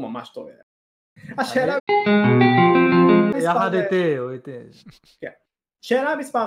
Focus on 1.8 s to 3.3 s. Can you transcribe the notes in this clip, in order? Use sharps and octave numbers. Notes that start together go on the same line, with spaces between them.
G#4
G#3
B2
G4
F3
C4
F3
G#3